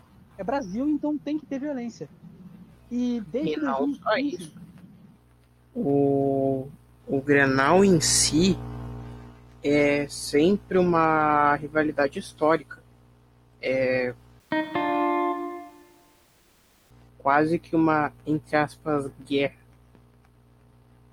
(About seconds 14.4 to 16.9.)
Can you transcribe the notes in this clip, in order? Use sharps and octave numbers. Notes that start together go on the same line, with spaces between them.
D#4
D4 F4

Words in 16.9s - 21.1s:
quase que uma, entre aspas, guerra.